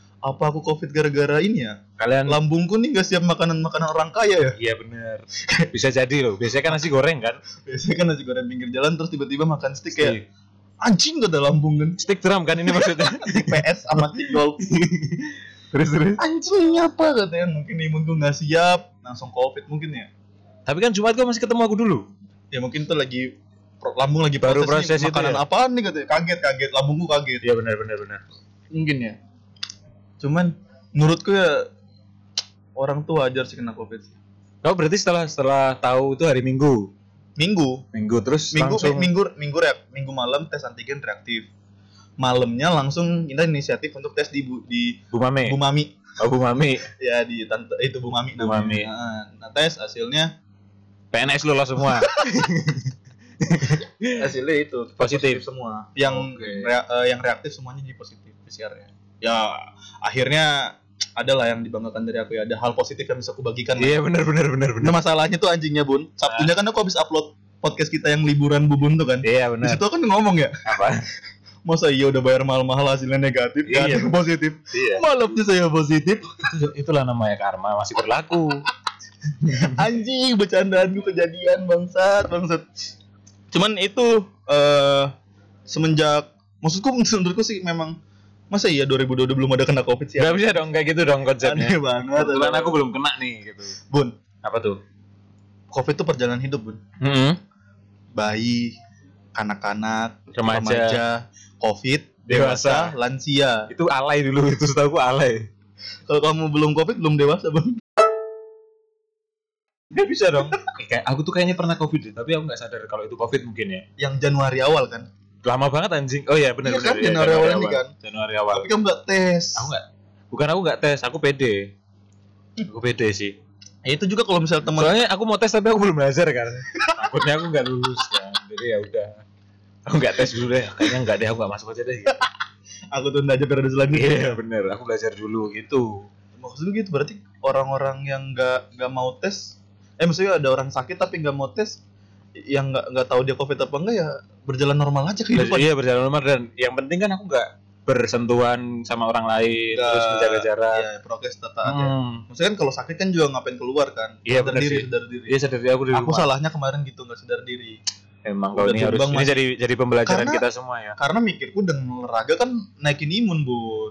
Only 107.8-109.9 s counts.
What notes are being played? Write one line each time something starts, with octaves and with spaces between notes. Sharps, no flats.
G#4 A4 E5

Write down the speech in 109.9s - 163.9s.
Gak bisa dong. kayak aku tuh kayaknya pernah covid deh, tapi aku nggak sadar kalau itu covid mungkin ya. Yang Januari awal kan. Lama banget anjing. Oh iya benar Iya benar. kan, iya, Januari awal ini kan. Januari awal. Tapi kamu nggak tes. Aku nggak. Bukan aku nggak tes, aku pede. Aku pede sih. Ya, itu juga kalau misal teman Soalnya aku mau tes tapi aku belum belajar kan. Takutnya aku nggak lulus kan. Jadi ya udah. Aku nggak tes dulu deh. Kayaknya nggak deh. Aku nggak masuk aja deh. Gitu. aku tuh aja periode selanjutnya. Iya bener. Aku belajar dulu gitu. Maksudnya gitu berarti orang-orang yang nggak nggak mau tes, eh maksudnya ada orang sakit tapi nggak mau tes, yang nggak nggak tahu dia covid apa enggak ya berjalan normal aja kehidupan. Iya berjalan normal dan yang penting kan aku nggak bersentuhan sama orang lain Nggak- terus menjaga jarak. Iya, prokes tetap. Hmm. Maksudnya kan kalau sakit kan juga ngapain keluar kan? Iya, sadar diri, sih. sadar diri. Iya sadar diri aku di Aku rumah. salahnya kemarin gitu nggak sadar diri. Emang kalau ini harus terbang, ini jadi jadi pembelajaran Karena- kita semua ya. Karena mikirku dengan olahraga kan naikin imun bu.